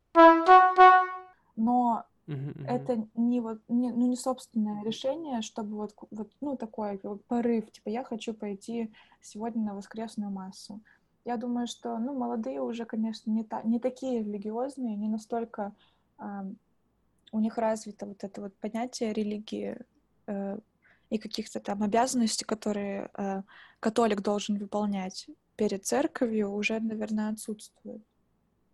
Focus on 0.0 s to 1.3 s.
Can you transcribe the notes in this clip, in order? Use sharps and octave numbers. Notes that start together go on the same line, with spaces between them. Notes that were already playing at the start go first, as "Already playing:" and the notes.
E4
F#4
F#4